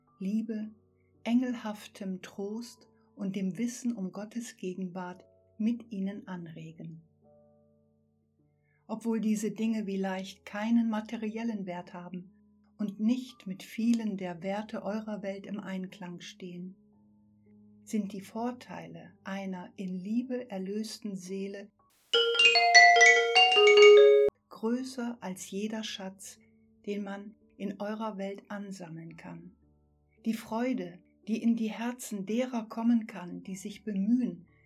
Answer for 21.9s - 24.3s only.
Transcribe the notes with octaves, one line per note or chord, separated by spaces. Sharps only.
A#4 F#7
A#4 F7
D#7
F5
F5 B6
A#4 B6
C#7
A#4
F#5 F7
G#4 F7
C#7
G#4
C#7
C#5